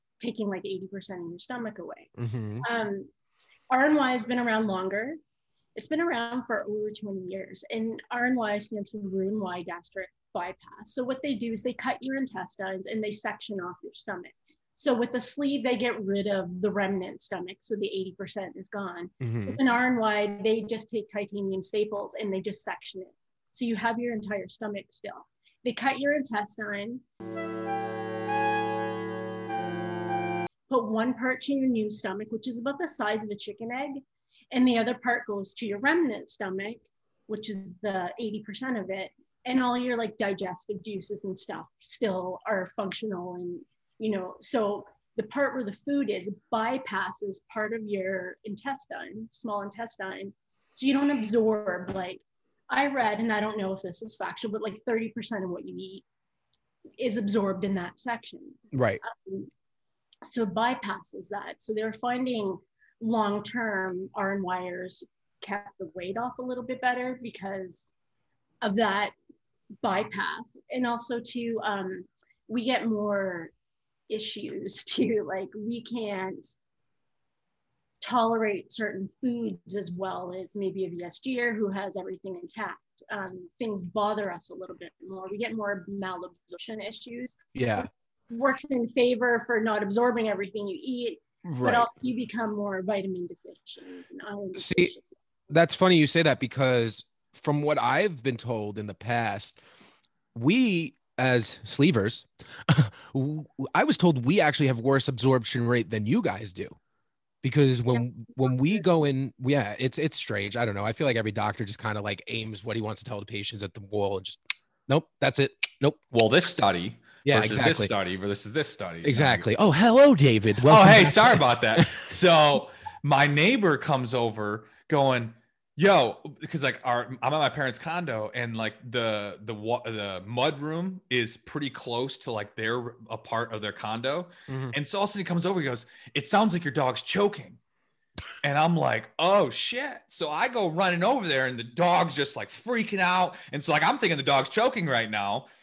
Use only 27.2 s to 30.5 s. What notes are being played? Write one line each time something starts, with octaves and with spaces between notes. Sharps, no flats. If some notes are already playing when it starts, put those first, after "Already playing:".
Already playing: A2 F#3
E5
G5
G#5
A2 F3 G5
G5